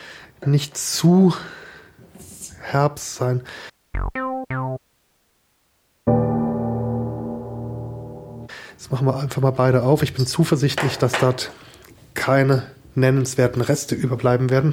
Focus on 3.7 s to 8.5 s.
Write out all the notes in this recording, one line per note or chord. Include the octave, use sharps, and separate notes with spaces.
F#1
C4
C3
A#1 D#2 D#3 B4 D5 G5